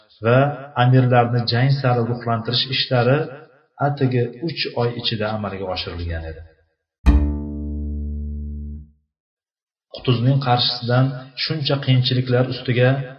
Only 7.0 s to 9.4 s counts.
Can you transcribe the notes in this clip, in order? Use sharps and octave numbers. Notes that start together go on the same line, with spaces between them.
D2 D4